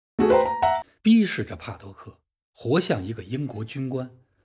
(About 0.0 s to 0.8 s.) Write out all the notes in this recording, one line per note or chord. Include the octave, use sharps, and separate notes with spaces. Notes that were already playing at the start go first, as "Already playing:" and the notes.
A3 F#4 G#4
B4 C5 G5 A#5
A#5
E5 F#5 A#5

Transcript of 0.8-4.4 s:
逼视着帕多克，活像一个英国军官，